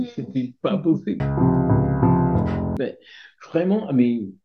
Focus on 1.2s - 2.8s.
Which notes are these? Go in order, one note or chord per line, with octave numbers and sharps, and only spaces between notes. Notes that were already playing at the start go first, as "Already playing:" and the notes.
Already playing: C#2
C3 F3
C#2
C3 F3
F1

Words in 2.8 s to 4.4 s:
Mais vraiment, mais